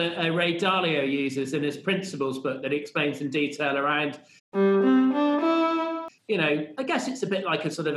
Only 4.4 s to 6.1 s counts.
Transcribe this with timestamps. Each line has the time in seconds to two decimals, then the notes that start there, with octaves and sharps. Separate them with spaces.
4.54 G3
4.84 C4
5.13 D4
5.41 E4